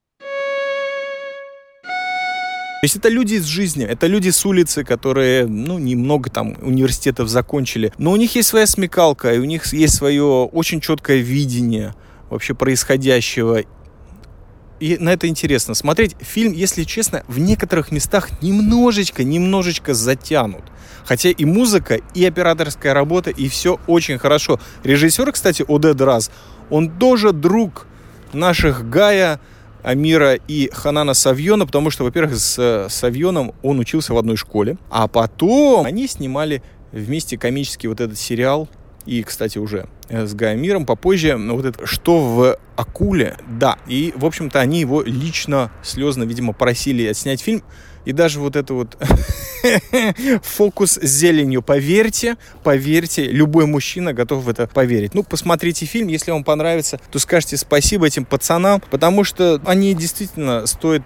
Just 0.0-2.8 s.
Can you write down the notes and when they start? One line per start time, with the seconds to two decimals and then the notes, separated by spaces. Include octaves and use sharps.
0.24 C#5
1.86 F#5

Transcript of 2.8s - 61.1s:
есть это люди из жизни, это люди с улицы, которые, ну, немного там университетов закончили, но у них есть своя смекалка, и у них есть свое очень четкое видение вообще происходящего. И на это интересно смотреть. Фильм, если честно, в некоторых местах немножечко, немножечко затянут. Хотя и музыка, и операторская работа, и все очень хорошо. Режиссер, кстати, Одед Раз, он тоже друг наших Гая, Амира и Ханана Савьона, потому что, во-первых, с э, Савьоном он учился в одной школе, а потом они снимали вместе комический вот этот сериал и, кстати, уже э, с Гаймиром попозже. Вот это «Что в акуле?» Да, и, в общем-то, они его лично, слезно, видимо, просили отснять фильм. И даже вот это вот фокус с зеленью, поверьте, поверьте, любой мужчина готов в это поверить. Ну, посмотрите фильм, если вам понравится, то скажите спасибо этим пацанам, потому что они действительно стоят